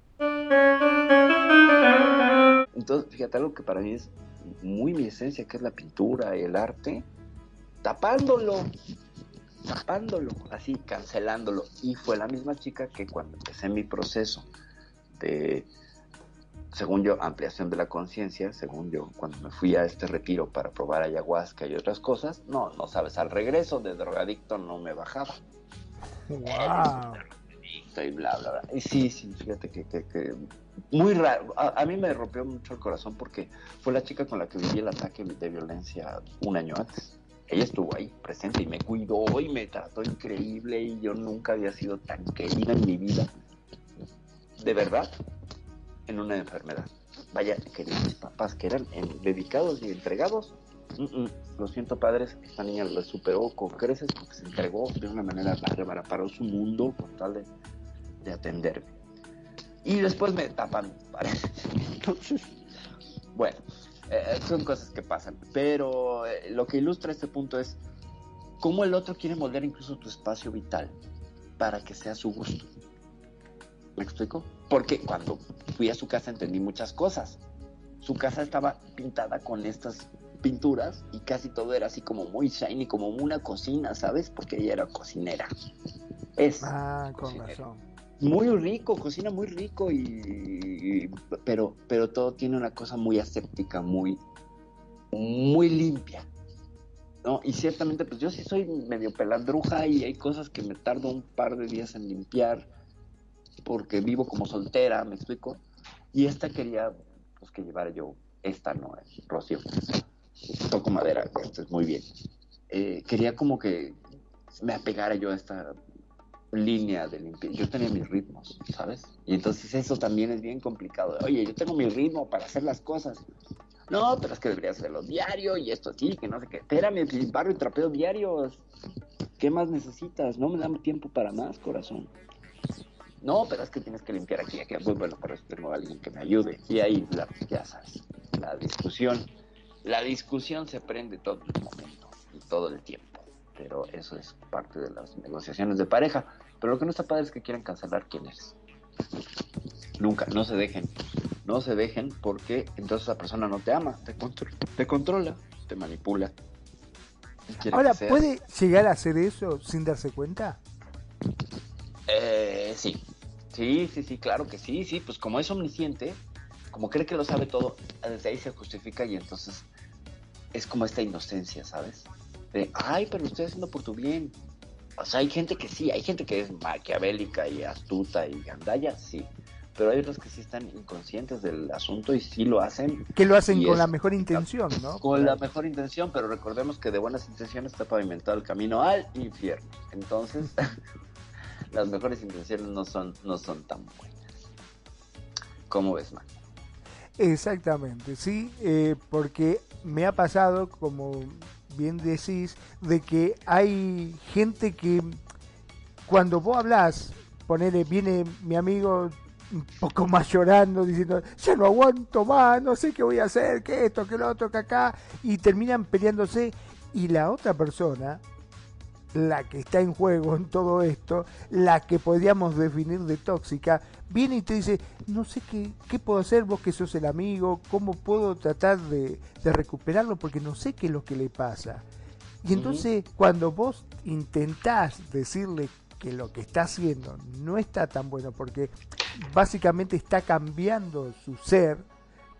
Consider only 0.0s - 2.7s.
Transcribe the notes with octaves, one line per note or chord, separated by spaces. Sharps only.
D4
C#4
D4
C#4
E4
D#4
D4
B3
C4
C#4
B3
C4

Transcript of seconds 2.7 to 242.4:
Entonces, fíjate, algo que para mí es muy mi esencia, que es la pintura el arte, tapándolo, tapándolo, así, cancelándolo. Y fue la misma chica que cuando empecé mi proceso de, según yo, ampliación de la conciencia, según yo, cuando me fui a este retiro para probar ayahuasca y otras cosas, no, no sabes, al regreso de drogadicto no me bajaba. Wow. Y bla, bla, bla. Y sí, sí, fíjate que, que muy raro. A, mí me rompió mucho el corazón porque fue la chica con la que viví el ataque de violencia un año antes. Ella estuvo ahí presente y me cuidó y me trató increíble y yo nunca había sido tan querida en mi vida. De verdad, en una enfermedad. Vaya, quería mis papás que eran dedicados y entregados. Lo siento, padres, esta niña lo superó con creces porque se entregó de una manera bárbara, paró su mundo con tal de, de atenderme y después me tapan Entonces, bueno, eh, son cosas que pasan. Pero eh, lo que ilustra este punto es cómo el otro quiere moldear incluso tu espacio vital para que sea su gusto. ¿Me explico? Porque cuando fui a su casa entendí muchas cosas. Su casa estaba pintada con estas pinturas y casi todo era así como muy shiny, como una cocina, ¿sabes? Porque ella era cocinera. Es. Ah, con razón muy rico, cocina muy rico y, pero pero todo tiene una cosa muy aséptica, muy muy limpia. ¿No? Y ciertamente pues yo sí soy medio pelandruja y hay cosas que me tardo un par de días en limpiar porque vivo como soltera, me explico. Y esta quería pues que llevara yo esta no es Rocío. Toco madera, esto es muy bien. Eh, quería como que me apegara yo a esta línea de limpieza. Yo tenía mis ritmos, ¿sabes? Y entonces eso también es bien complicado. Oye, yo tengo mi ritmo para hacer las cosas. No, pero es que deberías hacerlo diario y esto así, que no sé qué. Espérame, barrio y trapeo diarios. ¿Qué más necesitas? No me da tiempo para más, corazón. No, pero es que tienes que limpiar aquí, aquí. Pues bueno, pero tengo a alguien que me ayude. Y ahí, la, ya sabes, la discusión. La discusión se prende todo el momento y todo el tiempo. Pero eso es parte de las negociaciones de pareja. Pero lo que no está padre es que quieran cancelar quién eres. Nunca, no se dejen. No se dejen porque entonces esa persona no te ama, te, te controla, te manipula. Ahora, ¿puede llegar a hacer eso sin darse cuenta? Eh, sí, sí, sí, sí, claro que sí, sí, pues como es omnisciente, como cree que lo sabe todo, desde ahí se justifica y entonces es como esta inocencia, ¿sabes? De, ay, pero lo estoy haciendo por tu bien. O sea, hay gente que sí, hay gente que es maquiavélica y astuta y gandalla, sí. Pero hay otros que sí están inconscientes del asunto y sí lo hacen. Que lo hacen con la mejor intención, ¿no? Con la mejor intención, pero recordemos que de buenas intenciones está pavimentado el camino al infierno. Entonces, las mejores intenciones no son, no son tan buenas. ¿Cómo ves, man? Exactamente, sí, eh, porque me ha pasado, como bien decís, de que hay gente que cuando vos hablas, ponele, viene mi amigo un poco más llorando, diciendo, ya no aguanto más, no sé qué voy a hacer, que esto, que lo otro, que acá, y terminan peleándose, y la otra persona la que está en juego en todo esto, la que podríamos definir de tóxica, viene y te dice, no sé qué, qué puedo hacer, vos que sos el amigo, cómo puedo tratar de, recuperarlo, porque no sé qué es lo que le pasa. Y entonces cuando vos intentás decirle que lo que está haciendo no está tan bueno, porque básicamente está cambiando su ser,